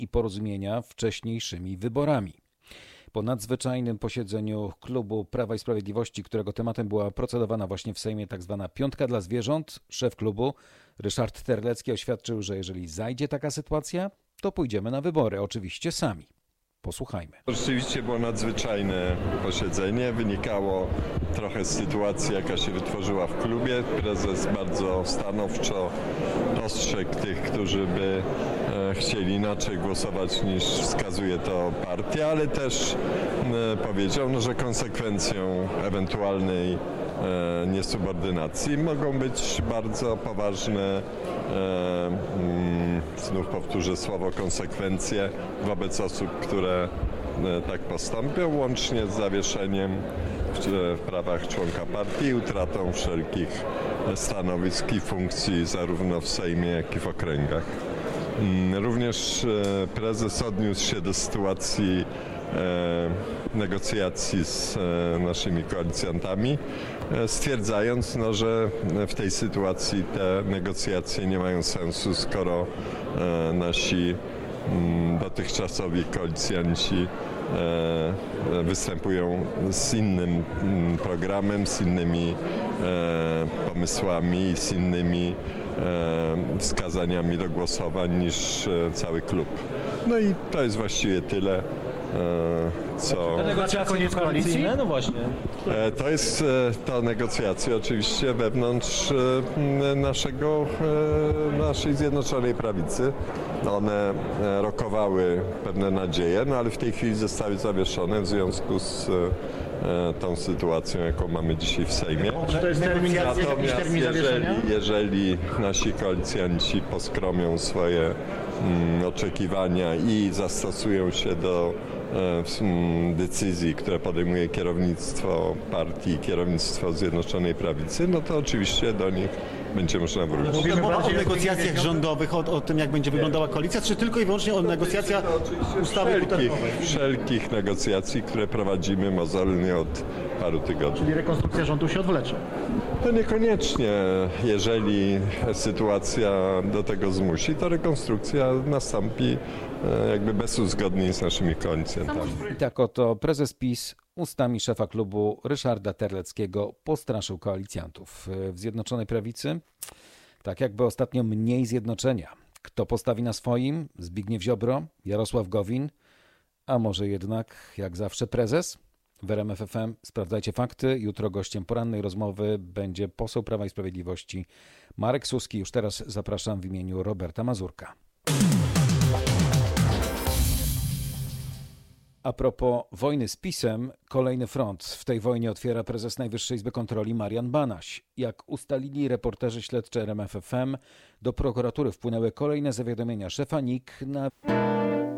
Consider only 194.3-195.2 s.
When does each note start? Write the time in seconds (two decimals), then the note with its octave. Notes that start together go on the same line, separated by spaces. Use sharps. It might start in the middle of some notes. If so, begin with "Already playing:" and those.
194.48 B2 G#3 D4 E4 F#4 A#4